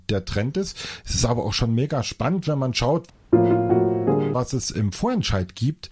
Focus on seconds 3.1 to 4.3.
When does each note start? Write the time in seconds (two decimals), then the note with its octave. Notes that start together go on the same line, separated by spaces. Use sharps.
3.32 A2 F3 A#3 F4
3.50 F4
3.69 A2 F3 A#3 F#4
4.07 D3 G3 A#3 G#4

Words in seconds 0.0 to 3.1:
der Trend ist. Es ist aber auch schon mega spannend, wenn man schaut,